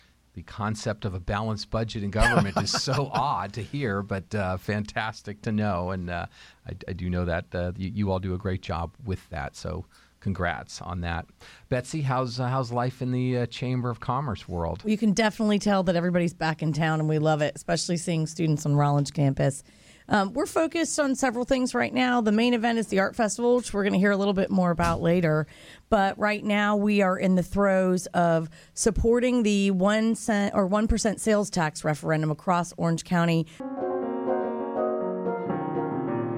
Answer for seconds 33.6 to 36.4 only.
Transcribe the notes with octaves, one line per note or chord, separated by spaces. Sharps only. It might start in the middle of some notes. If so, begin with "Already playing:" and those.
Already playing: C4 C#4
C4 F#4 C5 D#5 F#5
C4
A#3
A#3 F#4 C5 D#5 F#5
A#3
C#4
A#3 F#4 C5 D#5 F#5
F#3
F3 F4 A#4 F5
C#3
D#3
C#3 F4 A#4 F5
C3
A#2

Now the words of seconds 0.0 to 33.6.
the concept of a balanced budget in government is so odd to hear, but uh, fantastic to know. And uh, I, I, do know that uh, you, you, all do a great job with that. So congrats on that. Betsy, how's uh, how's life in the uh, Chamber of Commerce world? You can definitely tell that everybody's back in town, and we love it, especially seeing students on Rollins campus. Um, we're focused on several things right now. The main event is the art festival, which we're going to hear a little bit more about later. But right now, we are in the throes of supporting the one cent or one percent sales tax referendum across Orange County.